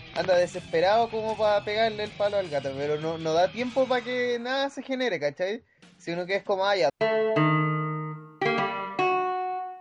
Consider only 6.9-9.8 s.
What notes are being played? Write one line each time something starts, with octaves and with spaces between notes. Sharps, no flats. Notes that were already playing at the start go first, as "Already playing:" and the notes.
A3
D#3
A#3 G4
G3
F#4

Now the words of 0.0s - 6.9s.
anda desesperado como para pegarle el palo al gato, pero no, no da tiempo para que nada se genere, ¿cachai? Sino que es como, ah, ya,